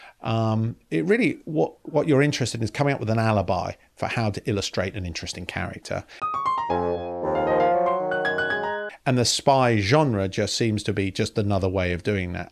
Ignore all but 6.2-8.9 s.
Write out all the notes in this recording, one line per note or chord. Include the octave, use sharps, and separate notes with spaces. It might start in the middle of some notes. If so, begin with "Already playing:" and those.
D#6
C#6
C6
A#5
F2 G#5
F2
D#2
F5
F3 D#5
F5
F#3
C6
D#3
F#6
F#2 G#6
F#6
G#3 G#6
A#5